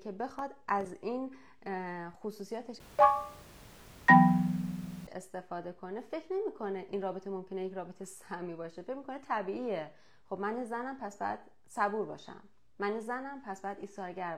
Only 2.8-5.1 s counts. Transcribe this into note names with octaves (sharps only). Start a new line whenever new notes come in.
D5 G#5 C#6 D6
E3 F#3 B3 G5 B5 A#6